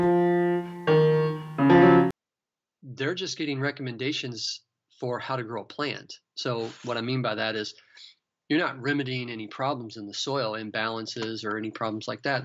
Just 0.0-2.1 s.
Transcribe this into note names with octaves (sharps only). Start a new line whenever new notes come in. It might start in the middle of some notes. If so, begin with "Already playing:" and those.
Already playing: F3
D#3
C#3
F3
F#3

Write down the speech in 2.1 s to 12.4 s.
they're just getting recommendations for how to grow a plant. So, what I mean by that is you're not remedying any problems in the soil, imbalances or any problems like that.